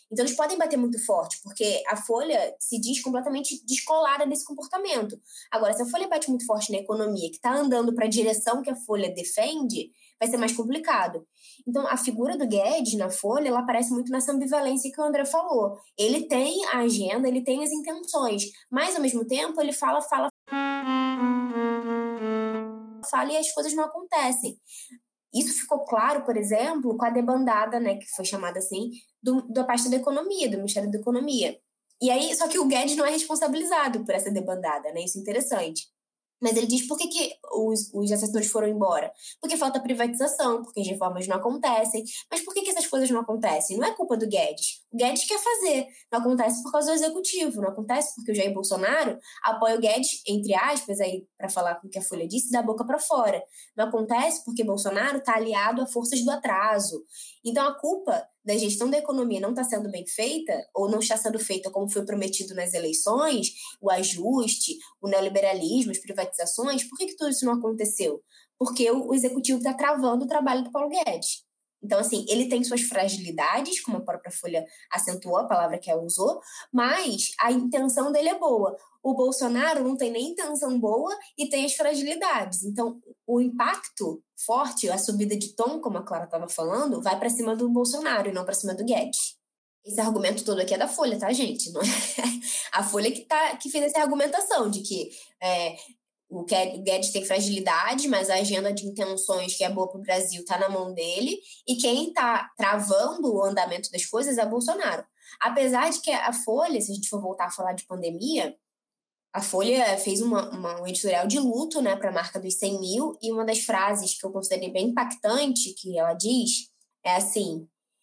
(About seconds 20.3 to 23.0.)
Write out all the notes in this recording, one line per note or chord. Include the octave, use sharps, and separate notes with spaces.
C#4
C4
B3
A#3
A#3
A3